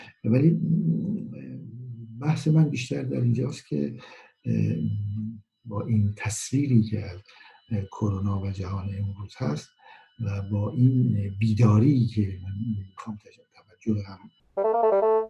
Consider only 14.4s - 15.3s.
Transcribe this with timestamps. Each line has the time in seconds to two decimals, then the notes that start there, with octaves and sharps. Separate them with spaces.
14.57 G3
14.64 A3
14.74 A#3
14.83 A3
14.92 G3
15.02 A3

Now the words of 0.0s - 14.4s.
ولی بحث من بیشتر در اینجاست که با این تصویری که کرونا و جهان امروز هست و با این بیداری که من می‌خوام توجه هم